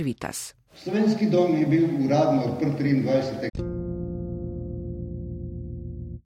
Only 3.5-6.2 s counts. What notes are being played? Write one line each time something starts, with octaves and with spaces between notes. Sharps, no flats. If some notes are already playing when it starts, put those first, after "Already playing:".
E1 A#1 F3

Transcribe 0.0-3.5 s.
Vitas. Slovenski dom je bil uradno odprt 23.